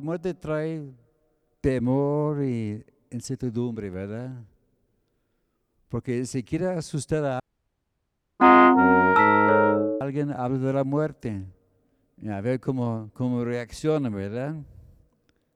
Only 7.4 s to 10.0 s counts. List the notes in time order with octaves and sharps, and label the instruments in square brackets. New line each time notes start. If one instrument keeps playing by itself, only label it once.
[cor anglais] G#3 [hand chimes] C4 [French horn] F4 [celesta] F#5 A#5
[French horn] F#2 [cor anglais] A#4
[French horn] G#2 [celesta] A5 B6 [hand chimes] E6
[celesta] D#4 A4 C#5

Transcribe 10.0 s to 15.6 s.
alguien, habla de la muerte. A ver cómo, cómo reacciona, ¿verdad?